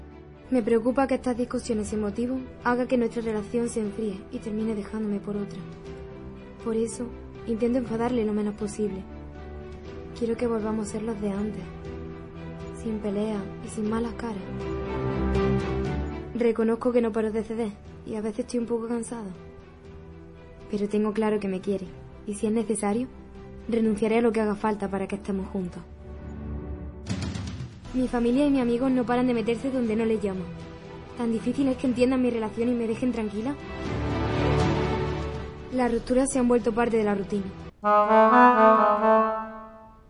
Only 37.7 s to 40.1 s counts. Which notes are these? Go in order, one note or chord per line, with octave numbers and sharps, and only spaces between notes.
G#3
A3
B3
A3
G#3
A3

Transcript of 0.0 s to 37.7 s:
Me preocupa que estas discusiones sin motivo haga que nuestra relación se enfríe y termine dejándome por otra. Por eso, intento enfadarle lo menos posible. Quiero que volvamos a ser los de antes, sin pelea y sin malas caras. Reconozco que no paro de ceder y a veces estoy un poco cansada. Pero tengo claro que me quiere y si es necesario, renunciaré a lo que haga falta para que estemos juntos. Mi familia y mis amigos no paran de meterse donde no les llamo. ¿Tan difícil es que entiendan mi relación y me dejen tranquila? Las rupturas se han vuelto parte de la rutina.